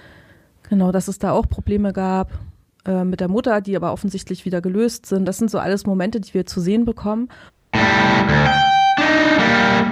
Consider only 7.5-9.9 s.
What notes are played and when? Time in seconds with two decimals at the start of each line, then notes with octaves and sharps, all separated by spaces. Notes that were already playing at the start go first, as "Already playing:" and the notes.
7.75 A2 G3
8.29 D2
8.46 G5
8.98 D4 D#4
9.39 G3 A#3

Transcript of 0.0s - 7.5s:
genau, dass es da auch Probleme gab äh, mit der Mutter, die aber offensichtlich wieder gelöst sind. Das sind so alles Momente, die wir zu sehen bekommen.